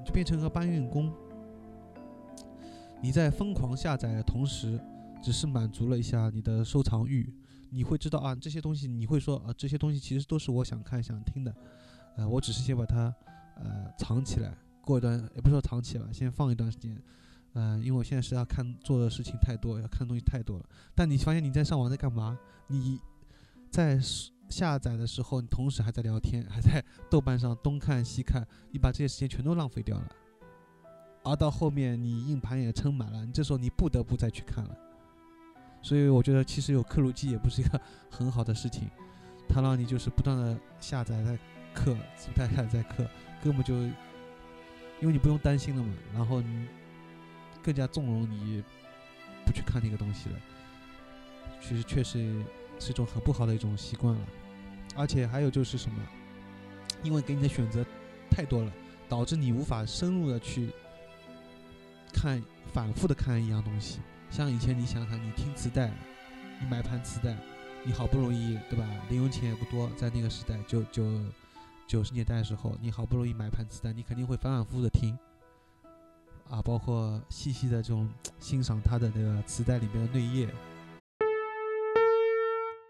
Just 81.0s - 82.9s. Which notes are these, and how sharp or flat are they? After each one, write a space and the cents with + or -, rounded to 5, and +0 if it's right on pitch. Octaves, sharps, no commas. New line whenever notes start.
A4 -20
A4 +40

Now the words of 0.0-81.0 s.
就变成个搬运工。你在疯狂下载的同时，只是满足了一下你的收藏欲。你会知道啊，这些东西你会说啊，这些东西其实都是我想看想听的，呃，我只是先把它呃藏起来，过一段也不说藏起来，先放一段时间，嗯，因为我现在是要看做的事情太多，要看的东西太多了。但你发现你在上网在干嘛？你在下载的时候，你同时还在聊天， 还在豆瓣上东看西看，你把这些时间全都浪费掉了。而到后面你硬盘也撑满了，你这时候你不得不再去看了。所以我觉得其实有刻录机也不是一个很好的事情，它让你就是不断的下载在刻，不断下载在刻，根本就因为你不用担心了嘛，然后你更加纵容你不去看那个东西了。其实确实是一种很不好的一种习惯了，而且还有就是什么，因为给你的选择太多了，导致你无法深入的去看，反复的看一样东西。像以前，你想想，你听磁带，你买盘磁带，你好不容易，对吧？零用钱也不多，在那个时代，就就九十年代的时候，你好不容易买盘磁带，你肯定会反反复复的听，啊，包括细细的这种欣赏它的那个磁带里面的内页，